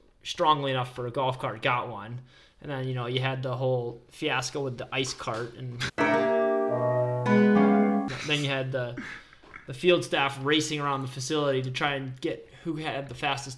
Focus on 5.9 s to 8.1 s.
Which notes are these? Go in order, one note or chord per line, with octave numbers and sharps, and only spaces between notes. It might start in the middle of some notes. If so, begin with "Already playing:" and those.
A2 D4 A#4 E5
A#3 G4
B2 D#5
G#3 B3 B4
E3 G3 A3 C#4 F5